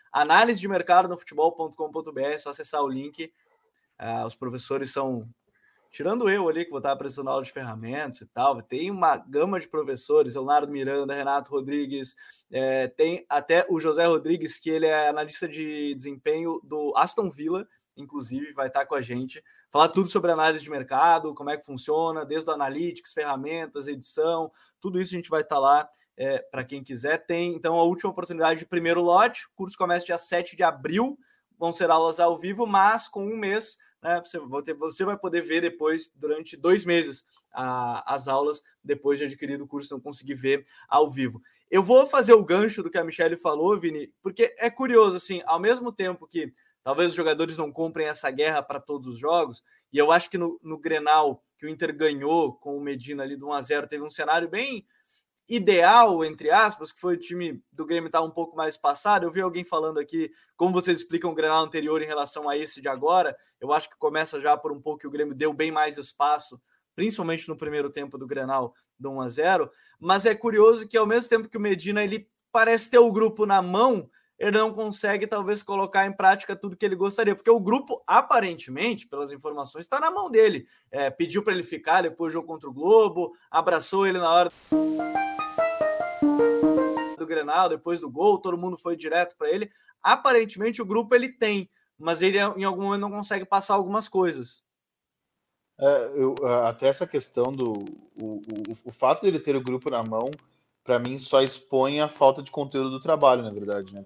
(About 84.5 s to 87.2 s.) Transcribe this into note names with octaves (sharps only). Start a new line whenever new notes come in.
D#4
F5
G5
D#6
E5
D#5
F5
D4
A#4
D#4
C5
A#5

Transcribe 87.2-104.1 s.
do Grenal, depois do gol, todo mundo foi direto para ele. Aparentemente o grupo ele tem, mas ele em algum momento não consegue passar algumas coisas. É, eu, até essa questão do o, o, o fato de ele ter o grupo na mão, para mim só expõe a falta de conteúdo do trabalho, na verdade, né?